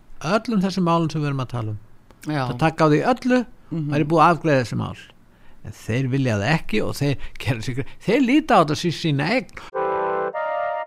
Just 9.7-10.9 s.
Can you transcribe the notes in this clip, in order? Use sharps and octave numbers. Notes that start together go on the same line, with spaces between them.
E3 G3 G4 A4 B4 C5
D5 D#5 F5 A#5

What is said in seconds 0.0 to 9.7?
Öllum þessum málum sem við erum að tala um. Það taka á því öllu væri búið að afgreða þessi mál. En þeir vilja það ekki og þeir sig þeir líta á þetta sem sína eign.